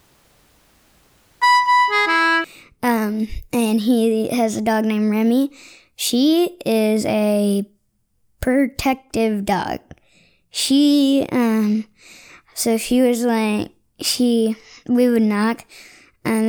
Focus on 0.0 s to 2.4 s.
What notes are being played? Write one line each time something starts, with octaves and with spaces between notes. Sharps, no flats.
B5
B5
G#4
E4